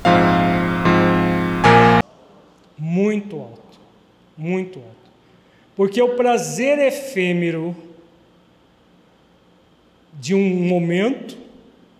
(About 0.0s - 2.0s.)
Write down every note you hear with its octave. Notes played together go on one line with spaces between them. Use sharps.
A#1 G#2 F3 C4 F5
G#2 F3 C4
A#1 A#2 F3 A#3 G#5